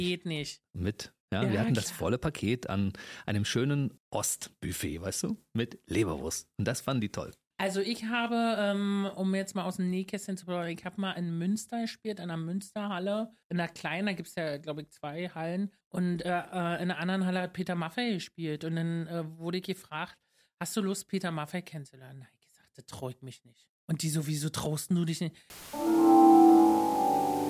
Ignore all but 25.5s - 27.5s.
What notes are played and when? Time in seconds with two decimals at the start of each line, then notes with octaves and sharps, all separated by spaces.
25.73 A2 D4
25.86 A#3
25.92 E3
25.98 C4
26.11 A2 B3
26.30 E3
26.48 F#2 G#3
26.67 D3 F#3
26.86 F#2 G3
27.04 D3 F#3
27.23 G2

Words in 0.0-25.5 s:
geht nicht. mit. Ja, Ja, wir hatten das klar. volle Paket an einem schönen Ostbuffet, weißt du, mit Leberwurst. Und das fanden die toll. Also ich habe, ähm, um jetzt mal aus dem Nähkästchen zu plaudern, ich habe mal in Münster gespielt, in einer Münsterhalle. In einer kleinen, da gibt's ja, glaube ich, zwei Hallen. Und äh, äh, in einer anderen Halle hat Peter Maffay gespielt. Und dann äh, wurde ich gefragt, hast du Lust, Peter Maffay kennenzulernen? Nein, ich gesagt, das traut mich nicht. Und die so, wieso traust du dich nicht?